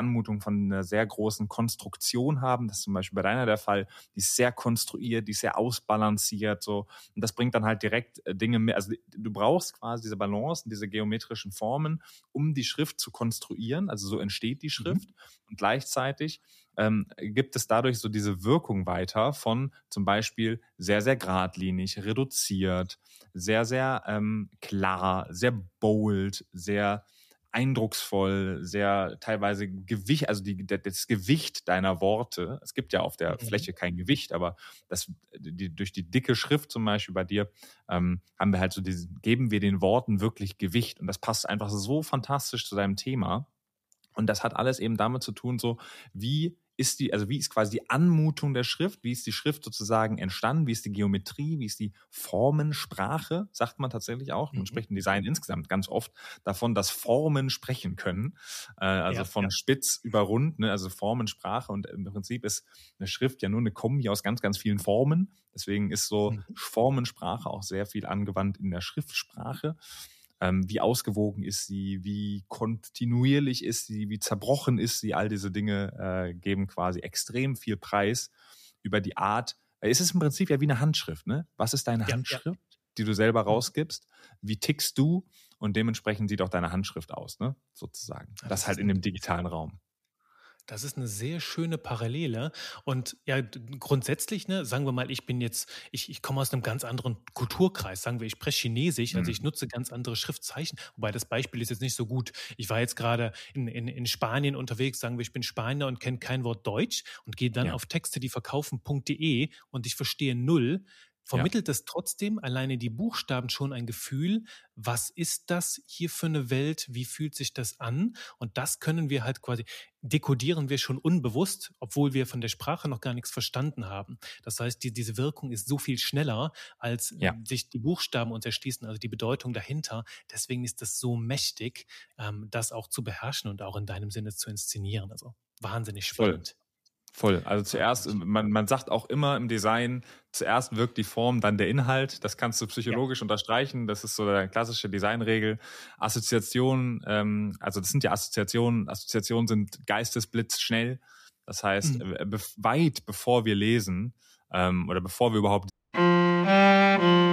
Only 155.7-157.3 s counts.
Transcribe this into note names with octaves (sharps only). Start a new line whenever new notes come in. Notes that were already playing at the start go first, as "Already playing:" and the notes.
F3
G3
F3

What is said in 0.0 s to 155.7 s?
Anmutung von einer sehr großen Konstruktion haben. Das ist zum Beispiel bei deiner der Fall. Die ist sehr konstruiert, die ist sehr ausbalanciert, so. Und das bringt dann halt direkt äh, Dinge mehr. Also du brauchst quasi diese Balance und diese geometrischen Formen, um die Schrift zu konstruieren. Also so entsteht die Schrift. Mhm. Und gleichzeitig ähm, gibt es dadurch so diese Wirkung weiter von zum Beispiel sehr, sehr geradlinig, reduziert, sehr, sehr ähm, klar, sehr bold, sehr eindrucksvoll, sehr teilweise Gewicht, also die, das Gewicht deiner Worte. Es gibt ja auf der mhm. Fläche kein Gewicht, aber das, die, durch die dicke Schrift zum Beispiel bei dir ähm, haben wir halt so diesen, geben wir den Worten wirklich Gewicht und das passt einfach so fantastisch zu deinem Thema. Und das hat alles eben damit zu tun, so wie ist die, also wie ist quasi die Anmutung der Schrift, wie ist die Schrift sozusagen entstanden, wie ist die Geometrie, wie ist die Formensprache, sagt man tatsächlich auch. Man mhm. spricht im Design insgesamt ganz oft davon, dass Formen sprechen können. Äh, also ja, von ja. spitz über rund, ne, also Formensprache. Und im Prinzip ist eine Schrift ja nur eine Kombi aus ganz, ganz vielen Formen. Deswegen ist so mhm. Formensprache auch sehr viel angewandt in der Schriftsprache ähm, wie ausgewogen ist sie, wie kontinuierlich ist sie, wie zerbrochen ist sie, all diese Dinge äh, geben quasi extrem viel Preis über die Art. Es ist im Prinzip ja wie eine Handschrift, ne? Was ist deine ja, Handschrift, ja. die du selber rausgibst? Wie tickst du? Und dementsprechend sieht auch deine Handschrift aus, ne? Sozusagen. Das, das halt in dem digitalen Raum. Das ist eine sehr schöne Parallele. Und ja, grundsätzlich, ne, sagen wir mal, ich bin jetzt, ich, ich komme aus einem ganz anderen Kulturkreis. Sagen wir, ich spreche Chinesisch, also mhm. ich nutze ganz andere Schriftzeichen. Wobei das Beispiel ist jetzt nicht so gut. Ich war jetzt gerade in, in, in Spanien unterwegs, sagen wir, ich bin Spanier und kenne kein Wort Deutsch und gehe dann ja. auf Texte, die verkaufen.de und ich verstehe null vermittelt ja. es trotzdem alleine die Buchstaben schon ein Gefühl, was ist das hier für eine Welt, wie fühlt sich das an? Und das können wir halt quasi, dekodieren wir schon unbewusst, obwohl wir von der Sprache noch gar nichts verstanden haben. Das heißt, die, diese Wirkung ist so viel schneller, als ja. sich die Buchstaben uns erschließen, also die Bedeutung dahinter. Deswegen ist das so mächtig, ähm, das auch zu beherrschen und auch in deinem Sinne zu inszenieren. Also wahnsinnig spannend. Voll. Voll. Also zuerst, man, man sagt auch immer im Design, zuerst wirkt die Form, dann der Inhalt. Das kannst du psychologisch ja. unterstreichen. Das ist so der klassische Designregel. Assoziationen, ähm, also das sind ja Assoziationen. Assoziationen sind geistesblitzschnell. Das heißt, mhm. Äh, be weit bevor wir lesen, ähm, oder bevor wir überhaupt